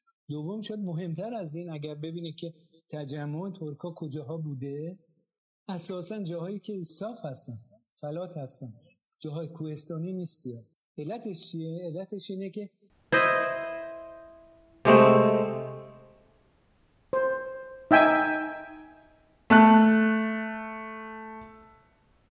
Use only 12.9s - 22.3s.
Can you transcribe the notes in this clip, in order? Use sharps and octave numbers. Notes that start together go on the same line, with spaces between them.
E4 C5 D#5
C3 G#3 A3 C4
C5
D#4 E5 G5 G#5
A3 A5 F#6